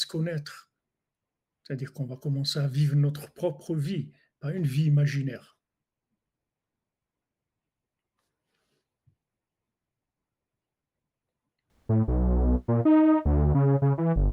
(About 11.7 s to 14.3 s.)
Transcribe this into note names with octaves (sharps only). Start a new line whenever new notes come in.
A2
B1
A#2
D#4
D2
C#3
C#3
E3
G1